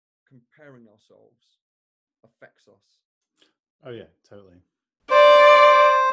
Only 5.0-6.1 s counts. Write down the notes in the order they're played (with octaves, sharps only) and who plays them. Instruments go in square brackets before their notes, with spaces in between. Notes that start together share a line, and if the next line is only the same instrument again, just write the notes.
[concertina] C5 [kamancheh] D5